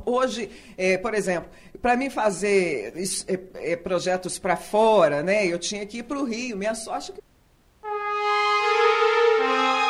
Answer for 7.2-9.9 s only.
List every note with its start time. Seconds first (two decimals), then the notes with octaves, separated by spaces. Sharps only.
7.86 G#4
8.17 C6
8.56 A4 A#4
9.39 C4 G#5 D#6 G#6